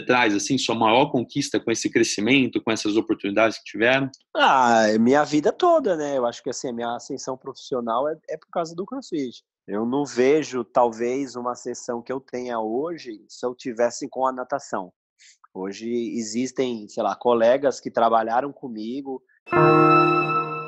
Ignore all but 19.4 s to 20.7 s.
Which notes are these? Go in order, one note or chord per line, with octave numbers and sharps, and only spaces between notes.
D#3 F4 E6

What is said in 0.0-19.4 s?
traz, assim, sua maior conquista com esse crescimento, com essas oportunidades que tiveram? Ah, é minha vida toda, né? Eu acho que, assim, a minha ascensão profissional é, é por causa do CrossFit. Eu não vejo, talvez, uma sessão que eu tenha hoje se eu tivesse com a natação. Hoje existem, sei lá, colegas que trabalharam comigo